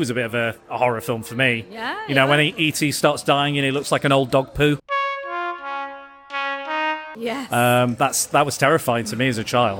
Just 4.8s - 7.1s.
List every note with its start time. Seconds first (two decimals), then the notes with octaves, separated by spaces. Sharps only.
4.90 C#5
5.26 F4
5.61 C#4
6.32 C#4
6.67 D#4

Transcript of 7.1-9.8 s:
Yes. Um, that's that was terrifying to me as a child.